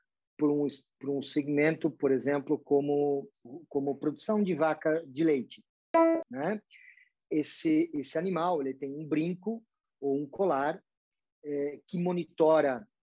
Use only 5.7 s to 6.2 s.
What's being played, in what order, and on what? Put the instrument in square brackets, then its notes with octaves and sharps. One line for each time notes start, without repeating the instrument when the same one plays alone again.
[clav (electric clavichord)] E4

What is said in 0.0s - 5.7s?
por um, por um segmento, por exemplo, como, como produção de vaca de leite.